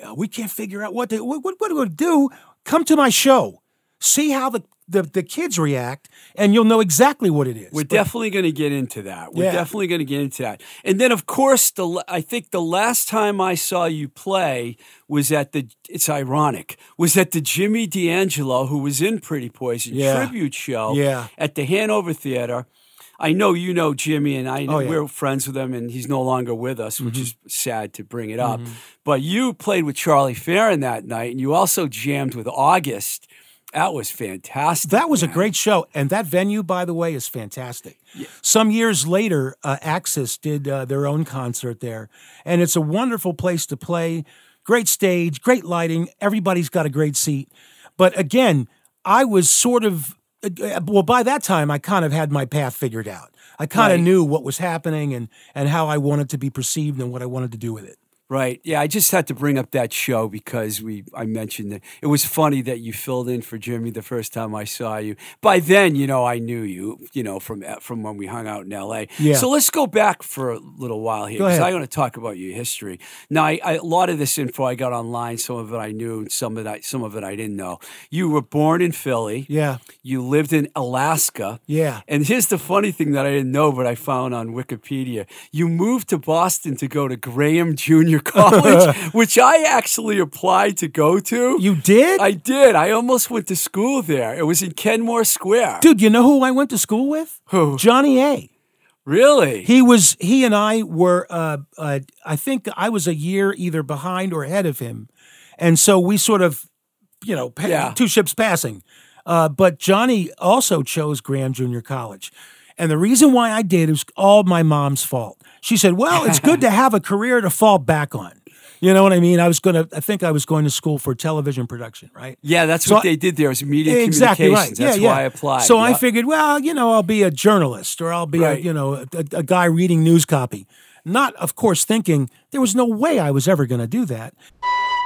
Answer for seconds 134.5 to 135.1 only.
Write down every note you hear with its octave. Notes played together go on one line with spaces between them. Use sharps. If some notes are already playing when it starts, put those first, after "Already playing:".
B5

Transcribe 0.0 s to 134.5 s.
Uh, we can't figure out what to, what what, what do we do? Come to my show, see how the, the the kids react, and you'll know exactly what it is. We're But- definitely going to get into that. We're Yeah. definitely going to get into that. And then, of course, the I think the last time I saw you play was at the. It's ironic. Was at the Jimmy D'Angelo, who was in Pretty Poison Yeah. tribute show. Yeah. At the Hanover Theater. I know you know Jimmy, and I Oh, yeah. Mm-hmm. we're friends with him, and he's no longer with us, which is sad to bring it up. But you played with Charlie Farren that night, and you also jammed with August. That was fantastic. That was a great show, and that venue, by the way, is fantastic. Some years later, uh, Axis did uh, their own concert there, and it's a wonderful place to play. Great stage, great lighting. Everybody's got a great seat. But again, I was sort of uh, well by that time. I kind of had my path figured out. I kind of Right. knew what was happening and and how I wanted to be perceived and what I wanted to do with it. Right. Yeah, I just had to bring up that show because we I mentioned it. it was funny that you filled in for Jimmy the first time I saw you. By then, you know, I knew you, you know, from uh, from when we hung out in L.A. Yeah. So let's go back for a little while here because. I want to talk about your history. Now, I, I, a lot of this info I got online. Some of it I knew, some of it I, some of it I didn't know. You were born in Philly. Yeah, You lived in Alaska. yeah. And here's the funny thing that I didn't know, but I found on Wikipedia. You moved to Boston to go to Graham Junior College, which I actually applied to go to. You did, I did. I almost went to school there. It was in Kenmore Square. dude. You know who I went to school with? Who? Johnny A. Really? He was he and I were uh, uh, I think I was a year either behind or ahead of him, and so we sort of you know Yeah. two ships passing. Uh, but Johnny also chose Graham Junior College, and the reason why I did was all my mom's fault. She said, "Well, it's good to have a career to fall back on." You know what I mean? I was gonna. I think I was going to school for television production, right? yeah, that's So what I- they did there. It was media exactly right. communications. Yeah, That's yeah. why I applied. So I figured, well, you know, I'll be a journalist or I'll be Right. a you know a, a guy reading news copy. Not, of course, thinking there was no way I was ever going to do that.